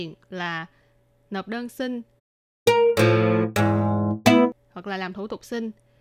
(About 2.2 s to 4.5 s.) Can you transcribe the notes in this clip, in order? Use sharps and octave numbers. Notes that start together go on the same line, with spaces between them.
A#4
A2 F3
E2 G#2
B3 E4